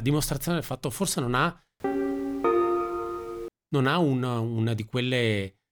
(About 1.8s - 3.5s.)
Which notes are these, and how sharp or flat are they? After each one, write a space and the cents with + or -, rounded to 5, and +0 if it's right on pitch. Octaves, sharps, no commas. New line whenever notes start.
C#4 -5 G4 +0
F4 +0 A#4 -30 D#6 +0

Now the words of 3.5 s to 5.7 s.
non ha una, una di quelle